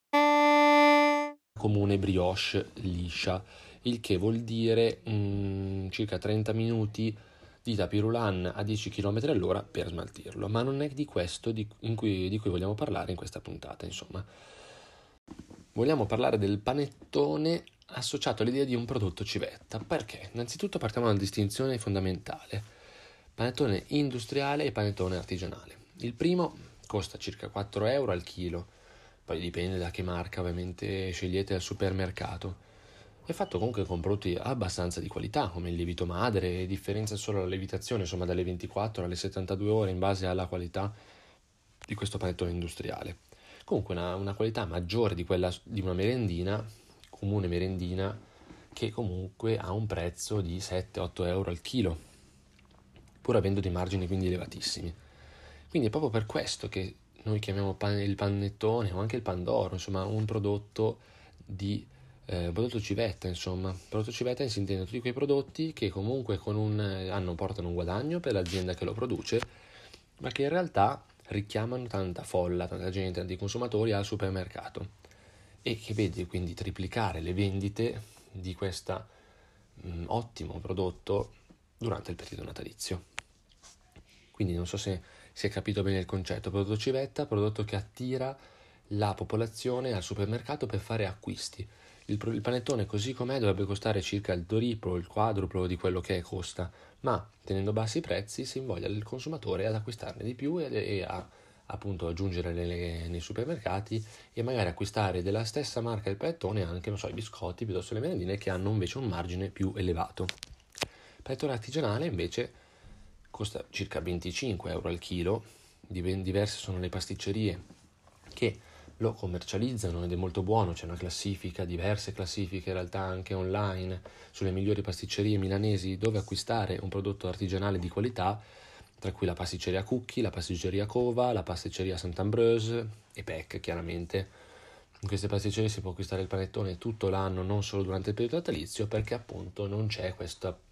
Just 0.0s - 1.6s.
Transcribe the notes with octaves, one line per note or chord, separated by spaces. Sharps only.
D4